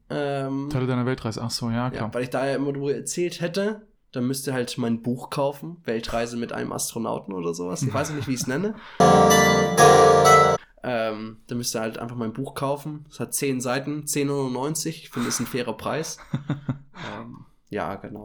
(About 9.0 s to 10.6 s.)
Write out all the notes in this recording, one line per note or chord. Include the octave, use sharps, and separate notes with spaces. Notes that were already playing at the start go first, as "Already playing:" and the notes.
Already playing: F2 D3 G3 A#3
A5 B5
F2 D3 G3 A#3 G#5 A#5
E5 F#5